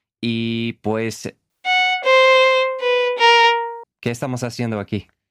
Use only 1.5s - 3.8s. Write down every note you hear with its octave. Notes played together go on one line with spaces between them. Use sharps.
F#5
C5
B4
A#4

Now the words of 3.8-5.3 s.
¿qué estamos haciendo aquí?